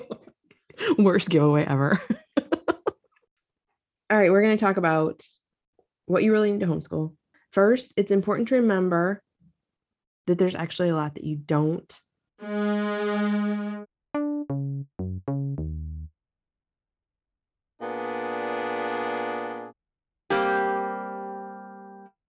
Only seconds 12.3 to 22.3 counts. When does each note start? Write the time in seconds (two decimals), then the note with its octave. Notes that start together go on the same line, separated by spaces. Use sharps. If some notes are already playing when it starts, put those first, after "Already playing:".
12.43 G#3
14.14 D4
14.50 C#3
14.99 F#2
15.28 C#3
15.58 D#2
17.82 A#2 B3 D4 G#4
20.30 G3 A#3 C4 G4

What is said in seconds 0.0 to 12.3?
Worst giveaway ever. All right, we're going to talk about what you really need to homeschool. First, it's important to remember that there's actually a lot that you don't